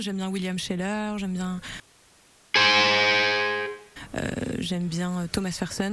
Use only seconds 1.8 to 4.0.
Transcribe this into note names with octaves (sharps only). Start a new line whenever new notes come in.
G#4 C5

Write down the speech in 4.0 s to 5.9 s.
euh, bien Thomas Ferson.